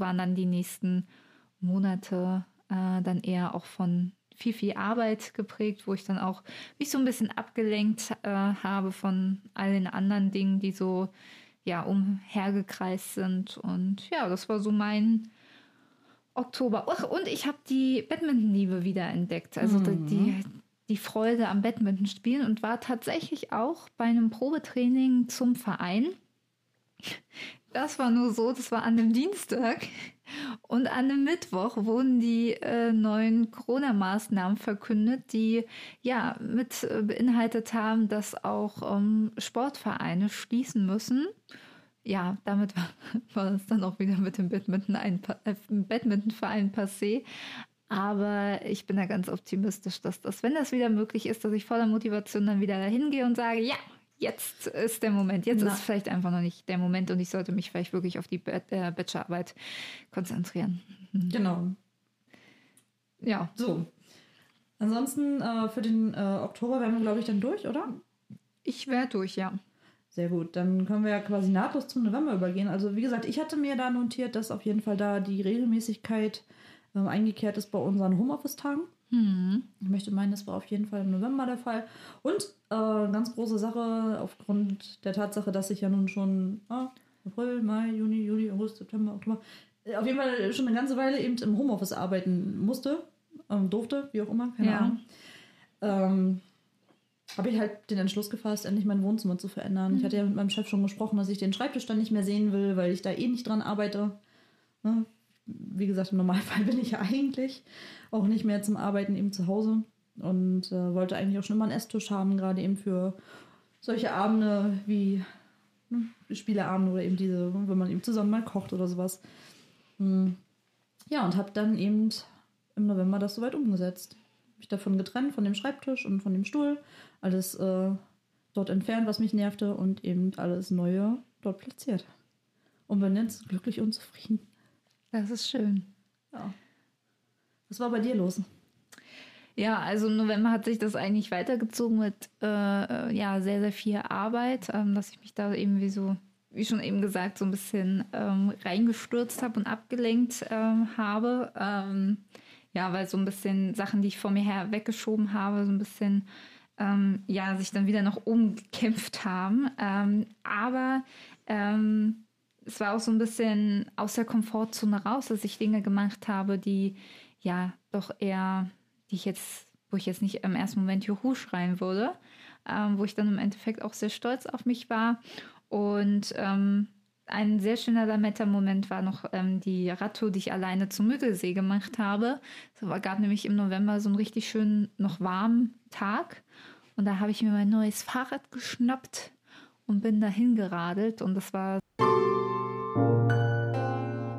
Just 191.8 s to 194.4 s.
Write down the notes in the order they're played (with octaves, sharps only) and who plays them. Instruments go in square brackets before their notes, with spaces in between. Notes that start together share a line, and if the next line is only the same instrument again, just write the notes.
[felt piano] B2 G3 [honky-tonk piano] A4 C6 D6
[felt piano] A#2 C#3 A#4
[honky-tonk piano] F#6
C4